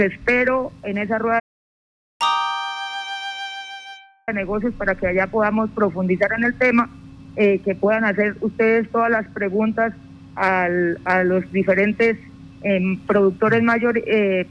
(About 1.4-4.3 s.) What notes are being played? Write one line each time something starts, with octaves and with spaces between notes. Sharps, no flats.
G5 A#5 D6 D#6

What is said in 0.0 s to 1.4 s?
espero en esa rueda